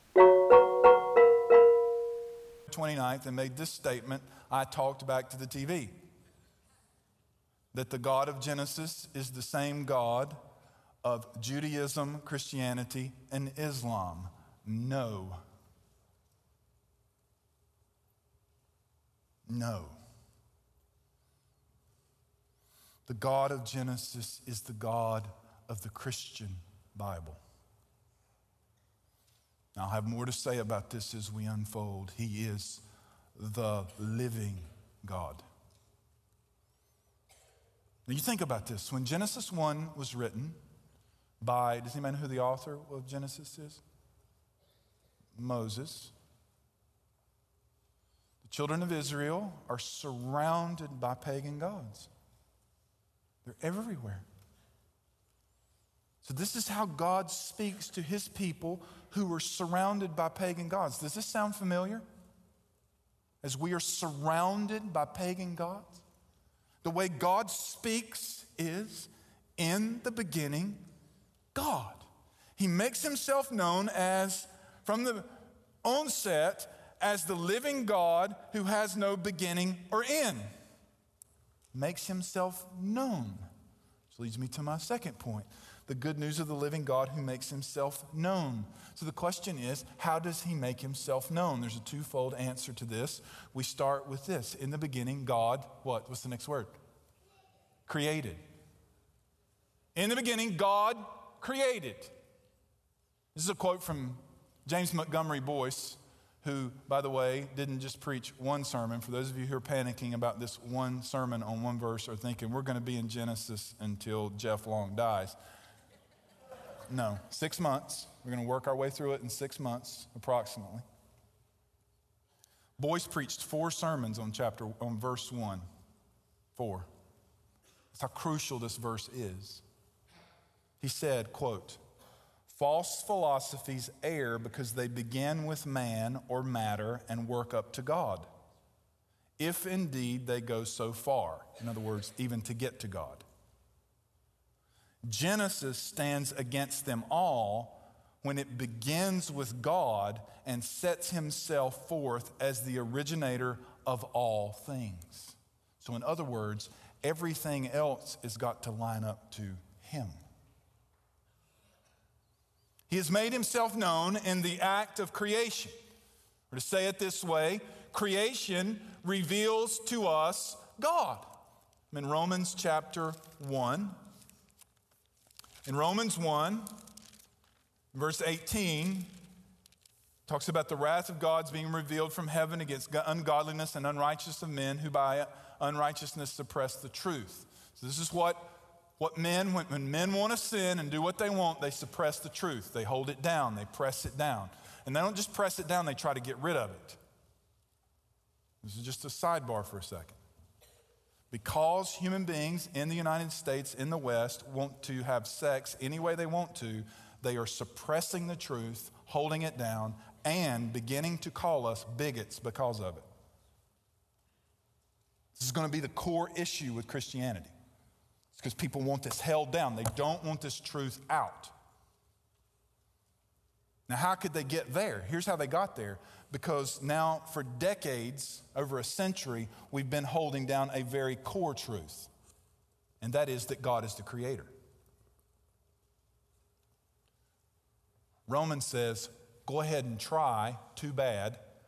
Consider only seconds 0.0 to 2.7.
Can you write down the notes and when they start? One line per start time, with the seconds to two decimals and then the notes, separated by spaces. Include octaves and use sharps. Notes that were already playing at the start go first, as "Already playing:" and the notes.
0.16 F#4 C#5 F5 A#5 C#6
0.50 B4 F#5 A#5 C#6
0.84 B4 F#5 A#5 C#6
1.16 A#4 F5 B5
1.50 A#4 F5 B5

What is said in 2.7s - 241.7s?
29th and made this statement. I talked back to the TV that the God of Genesis is the same God of Judaism, Christianity, and Islam. No. No. The God of Genesis is the God of the Christian Bible. I'll have more to say about this as we unfold. He is the living God. Now, you think about this. When Genesis 1 was written by, does anybody know who the author of Genesis is? Moses. The children of Israel are surrounded by pagan gods, they're everywhere. So, this is how God speaks to his people who were surrounded by pagan gods. Does this sound familiar? As we are surrounded by pagan gods? The way God speaks is in the beginning, God. He makes himself known as, from the onset, as the living God who has no beginning or end. Makes himself known. Which leads me to my second point the good news of the living God who makes himself known. So the question is, how does he make himself known? There's a twofold answer to this. We start with this. In the beginning, God, what? What's the next word? Created. In the beginning, God created. This is a quote from James Montgomery Boice, who, by the way, didn't just preach one sermon. For those of you who are panicking about this one sermon on one verse or thinking we're going to be in Genesis until Jeff Long dies, no, six months. We're going to work our way through it in six months, approximately. Boice preached four sermons on chapter on verse one. Four. That's how crucial this verse is. He said, quote, False philosophies err because they begin with man or matter and work up to God, if indeed they go so far. In other words, even to get to God. Genesis stands against them all when it begins with God and sets himself forth as the originator of all things. So, in other words, everything else has got to line up to him. He has made himself known in the act of creation. Or to say it this way, creation reveals to us God. I'm in Romans chapter 1, in Romans 1, verse 18, talks about the wrath of God's being revealed from heaven against ungodliness and unrighteousness of men who by unrighteousness suppress the truth. So this is what, what men, when, when men want to sin and do what they want, they suppress the truth. They hold it down, they press it down. And they don't just press it down, they try to get rid of it. This is just a sidebar for a second. Because human beings in the United States, in the West, want to have sex any way they want to, they are suppressing the truth, holding it down, and beginning to call us bigots because of it. This is going to be the core issue with Christianity. It's because people want this held down, they don't want this truth out. Now, how could they get there? Here's how they got there. Because now, for decades, over a century, we've been holding down a very core truth, and that is that God is the creator. Romans says, go ahead and try, too bad,